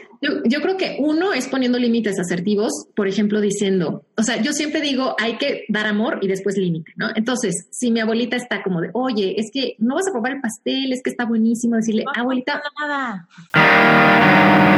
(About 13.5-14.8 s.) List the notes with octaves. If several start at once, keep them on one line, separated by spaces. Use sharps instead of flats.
D#3 G3 A#3
G2 D#3 F#3